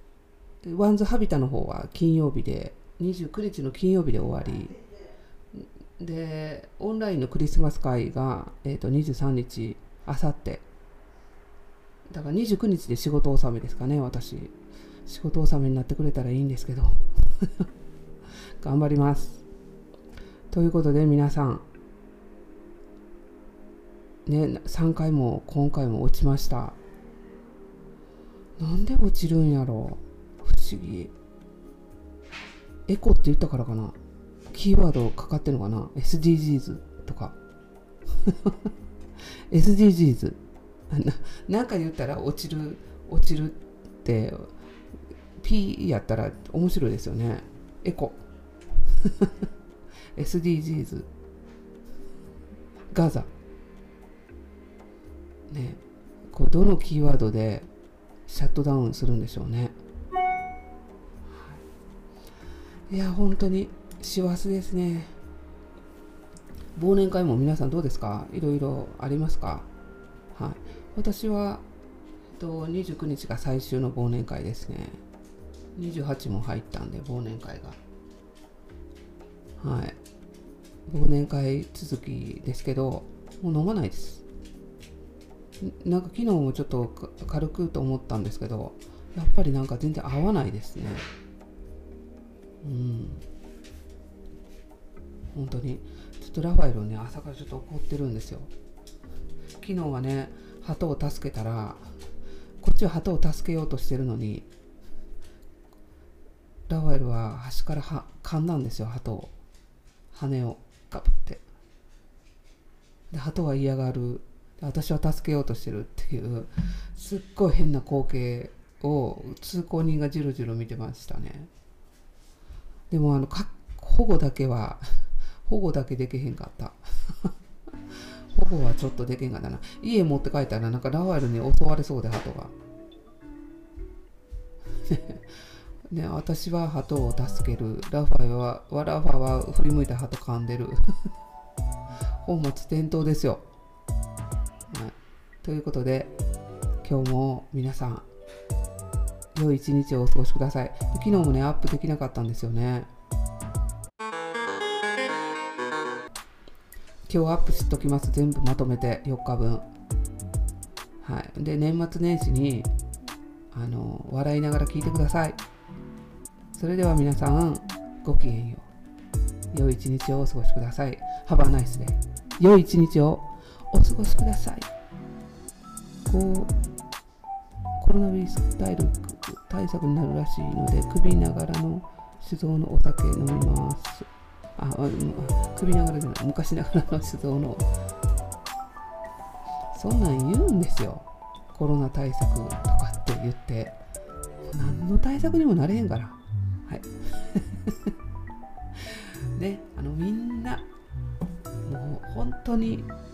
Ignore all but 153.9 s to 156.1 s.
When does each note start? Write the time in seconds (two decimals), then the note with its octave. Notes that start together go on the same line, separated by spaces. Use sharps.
154.00 A3
154.12 E3
154.34 A#3
154.47 G2
154.60 G#4
154.83 G#3
154.97 C4
155.08 D#3
155.35 D#4
155.58 B2
155.72 D#3
155.85 B2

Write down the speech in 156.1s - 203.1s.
今日アップしときます。全部まとめて4日分。はい。で、年末年始に、あの、笑いながら聞いてください。それでは皆さん、ごきげんよう。良い一日をお過ごしください。Have a nice day. 良い一日をお過ごしください。こう、コロナウイルス対策になるらしいので、首ながらの酒造のお酒飲みます。あ、首ながらじゃない、昔ながらの酒造の、そんなん言うんですよ。コロナ対策とかって言って。何の対策にもなれへんから。はい。ね、あのみんな、もう本当に